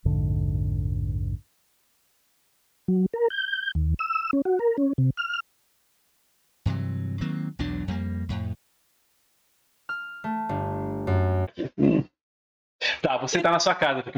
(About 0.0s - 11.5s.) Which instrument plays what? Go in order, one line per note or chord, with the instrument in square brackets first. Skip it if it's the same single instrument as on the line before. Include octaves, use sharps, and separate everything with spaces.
[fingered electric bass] A#1 F2 G#2 D3
[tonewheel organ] F#3
A#4
G6
D#2
E6
C#4
F#4
A#4
C#4
C3
F6
[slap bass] G2 C3 E3 F#3
D#3 F#3 A#3 C4
B1 E2 F#3 D4
F2 G3 A#3
F2 A2
[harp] F6
A3
G1
F#2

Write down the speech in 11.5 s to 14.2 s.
aqui. Hum. Tá, você tá na sua casa, porque